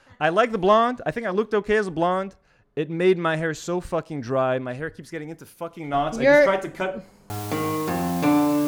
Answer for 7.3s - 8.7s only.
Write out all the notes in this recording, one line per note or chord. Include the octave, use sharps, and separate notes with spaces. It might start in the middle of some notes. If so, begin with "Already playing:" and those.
Already playing: G#2
D#3
F2
D3 D4